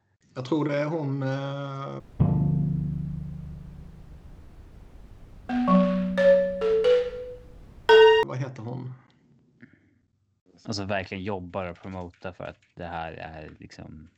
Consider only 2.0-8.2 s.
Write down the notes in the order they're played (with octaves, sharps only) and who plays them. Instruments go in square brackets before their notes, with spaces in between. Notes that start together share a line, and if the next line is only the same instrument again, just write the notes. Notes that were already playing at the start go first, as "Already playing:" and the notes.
[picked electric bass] D2 B2 D3 F3
[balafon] B3
F#3
C#5
A4
B4
[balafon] A4 [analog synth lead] A#5